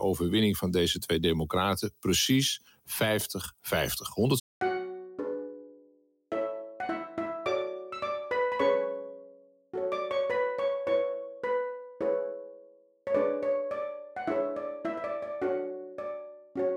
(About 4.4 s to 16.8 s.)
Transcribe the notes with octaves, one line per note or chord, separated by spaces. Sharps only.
F#4 F#5
D4 G#4 B4
E4 A4 C#5 E5
F#5
E4 E5
E4 E5
F#4 A4 C#5 D5 D6
E6
D5 D6
B4 B5
B5
C#4 G#4 B4 C#5 C#6
F#4 A4 C#5
D5 D6
C#5 C#6
B4 B5
C#5 C#6
E4 B4 C#5 C#6
B4 B5
E4 G#4 B4 C#5
C#5
D4 G#4 B4 D5
C#5
D5
F#5
D4 E4 G#4 C#5 E5
D5
E4 E5
E5
D5
D5
D4 F#4 A4 C#5 F#5
D5
C#4 F#4 C#5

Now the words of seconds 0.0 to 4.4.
overwinning van deze twee democraten precies 50-50. 100